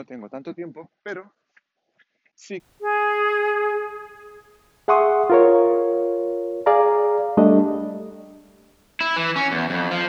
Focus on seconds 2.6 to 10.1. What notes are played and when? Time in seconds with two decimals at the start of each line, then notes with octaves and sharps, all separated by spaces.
2.81 G#4
4.88 G#4 E5 F#5 C6 C#6 D#6
5.30 F4 A#4 C#5
6.66 G#4 D5 F5 A#5
7.37 G3 A3 D4 D#5
9.00 E4
9.16 E3
9.36 C#4
9.52 E2
9.70 F2
9.91 F3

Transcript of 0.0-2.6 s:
tengo tanto tiempo, pero sí